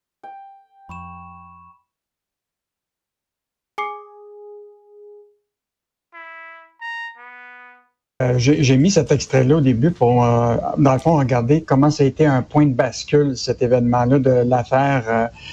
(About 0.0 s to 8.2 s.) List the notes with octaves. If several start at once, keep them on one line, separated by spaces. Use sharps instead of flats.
G5
F2 B5 C#6 E7
G#4 G#5 D6 C7
E4
A#5
B3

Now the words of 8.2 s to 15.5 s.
j'ai mis cet extrait-là au début pour, dans le fond, regarder comment ça a été un point de bascule, cet événement-là de l'affaire